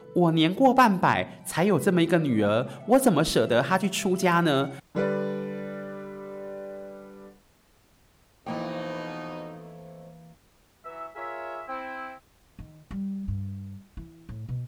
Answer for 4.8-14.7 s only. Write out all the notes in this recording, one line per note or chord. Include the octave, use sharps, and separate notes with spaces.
D3 G3 B4 D5
F2 B2 E3 A3 A#3 D#4 G5
E3 F#3 E5
F4 G#4 A#4 C#5 E5
C4 E4
D#3
G3
G2
E3
A2
B2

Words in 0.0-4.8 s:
我年过半百，才有这么一个女儿，我怎么舍得她去出家呢？